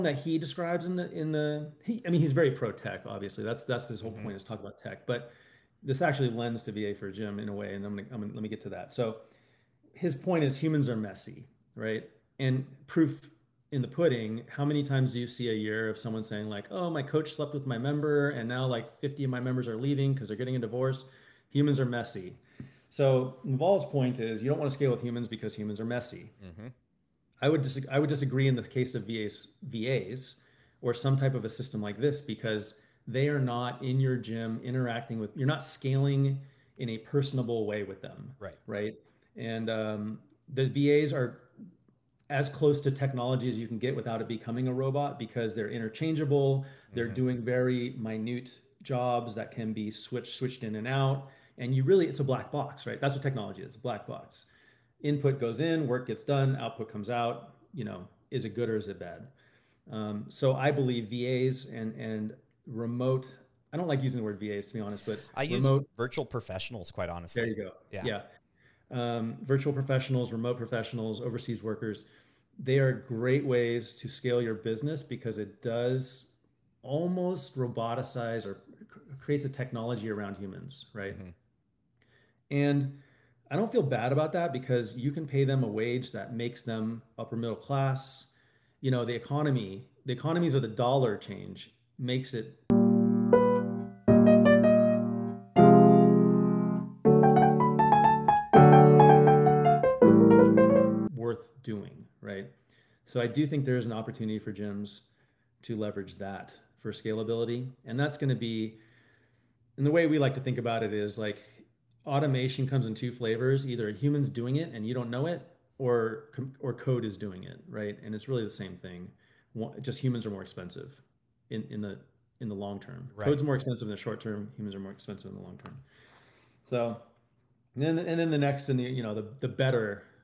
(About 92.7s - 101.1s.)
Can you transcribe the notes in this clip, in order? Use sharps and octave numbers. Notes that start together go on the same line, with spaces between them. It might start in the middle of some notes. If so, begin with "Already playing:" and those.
Already playing: A#2 G3
B4
A#2 G3 D#5
D#5
D5
D#5
C3 F3 G#3 F5
D3 F#3 A3
G5
F#5
G5
B5
A5
G#5
A5
G#5
D3 F#3 A3 G5
G5
G#5
G5
G5
F#5
F5
C5
A2 E3 G3 B4
A#4
A#4
B4
C5
C#5
C5